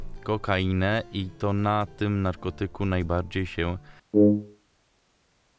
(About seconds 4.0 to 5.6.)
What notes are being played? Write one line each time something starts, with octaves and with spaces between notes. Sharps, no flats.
G#2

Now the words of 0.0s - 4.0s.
kokainę i to na tym narkotyku najbardziej się